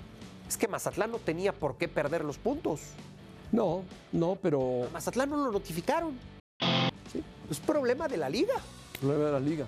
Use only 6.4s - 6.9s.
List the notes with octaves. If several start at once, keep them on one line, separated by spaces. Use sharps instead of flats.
C3 F3 A3 C4 E4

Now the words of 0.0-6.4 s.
es que Mazatlán no tenía por qué perder los puntos. No, no, pero. A Mazatlán no lo notificaron.